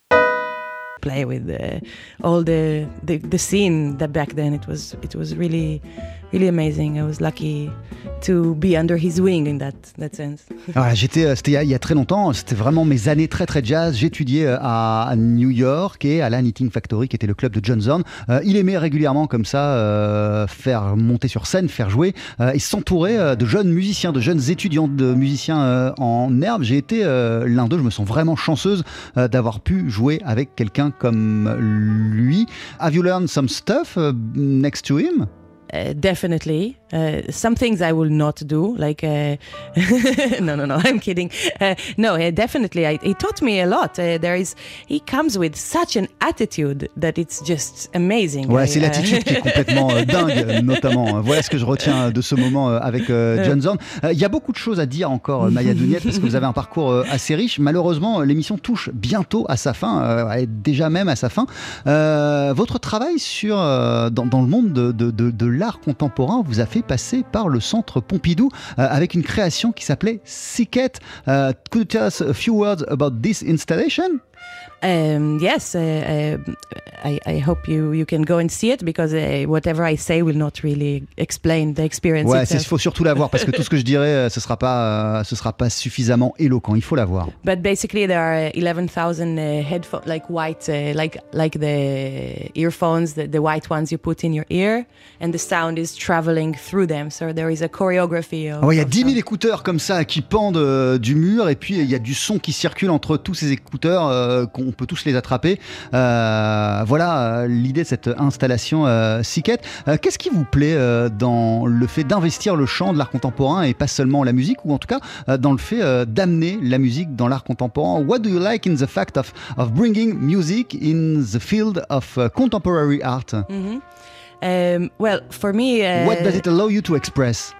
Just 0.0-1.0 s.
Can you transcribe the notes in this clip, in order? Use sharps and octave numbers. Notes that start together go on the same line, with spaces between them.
B4 D#5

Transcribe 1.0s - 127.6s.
play with all the, the the scene that back then it was it was really really amazing. I was lucky to be under his wing in that, that sense. Voilà, j'étais, euh, c'était il y, a très longtemps, c'était vraiment mes années très très jazz. J'étudiais euh, à, New York et à la Knitting Factory, qui était le club de John Zorn. Euh, il aimait régulièrement comme ça euh, faire monter sur scène, faire jouer et s'entourer de jeunes musiciens, de jeunes étudiants de musiciens en herbe. J'ai été l'un d'eux. Je me sens vraiment chanceuse d'avoir pu jouer avec quelqu'un comme lui. Have you learned some stuff next to him? Uh, definitely. Uh, some things I will not do, like uh, no, no, no. I'm kidding. Uh, no, uh, definitely. I, he taught me a lot. Uh, there is, he comes with such an attitude that it's just amazing. Ouais, c'est l'attitude qui est complètement dingue, notamment. Voilà ce que je retiens de ce moment avec John Zorn. Il y a beaucoup de choses à dire encore, Maya Douniette, parce que vous avez un parcours assez riche. Malheureusement, l'émission touche bientôt à sa fin, elle est déjà même à sa fin. votre travail sur dans, dans le monde de, de, de, de l'art contemporain vous a fait passer par le centre Pompidou euh, avec une création qui s'appelait Sicket. Uh, could you tell us a few words about this installation? Um, yes, uh, uh, I, I hope you, you can go and see it because uh, whatever I say will not really explain the experience. Ouais, il faut surtout la voir parce que tout ce que je dirais, euh, ce sera pas, euh, ce sera pas suffisamment éloquent. Il faut la voir. But basically, there are 11,000 uh, headphones, like white, uh, like like the earphones, the, the white ones you put in your ear, and the sound is traveling through them. So there is a choreography. Of, Ouais, il y a of 10 000 sound. écouteurs comme ça qui pendent euh, du mur et puis il y a du son qui circule entre tous ces écouteurs euh, qu'on peut tous les attraper. Euh, voilà euh, l'idée de cette installation euh, Siquette. Qu'est-ce qui vous plaît dans le fait d'investir le chant de l'art contemporain et pas seulement la musique ou en tout cas dans le fait d'amener la musique dans l'art contemporain? What do you like in the fact of, of bringing music in the field of uh, contemporary art? Um, well, for me, uh, What does it allow you to express?